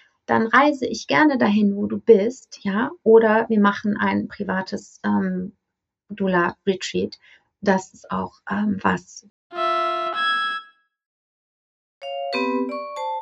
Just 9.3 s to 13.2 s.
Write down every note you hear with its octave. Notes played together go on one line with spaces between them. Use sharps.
F4 E5
E6 G#6
C#5 F5
B3 C4 G4 B4
D5 C#6
C5 A5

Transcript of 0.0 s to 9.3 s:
dann reise ich gerne dahin, wo du bist, ja, oder wir machen ein privates ähm, Dula Retreat. Das ist auch ähm, was,